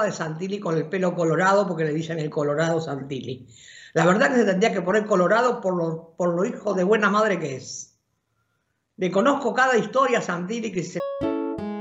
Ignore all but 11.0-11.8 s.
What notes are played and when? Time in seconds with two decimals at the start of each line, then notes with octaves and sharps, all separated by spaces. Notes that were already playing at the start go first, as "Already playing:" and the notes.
Already playing: C#5
11.21 C#4 E4 A4
11.58 G#3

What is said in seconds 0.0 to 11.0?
de Santilli con el pelo colorado porque le dicen el colorado Santilli. La verdad que se tendría que poner colorado por lo, por lo hijo de buena madre que es. Le conozco cada historia a Santilli que se